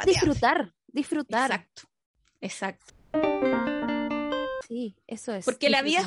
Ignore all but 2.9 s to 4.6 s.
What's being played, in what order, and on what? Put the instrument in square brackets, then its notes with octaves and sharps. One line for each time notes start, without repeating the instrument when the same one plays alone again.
[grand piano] D#4
[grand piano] D4 [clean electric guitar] G4
[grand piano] C4 [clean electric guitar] C5
[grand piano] A#3
[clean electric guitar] D4
[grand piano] A#3
[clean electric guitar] D4
D4
C5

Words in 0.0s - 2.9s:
disfrutar, disfrutar. Exacto, exacto.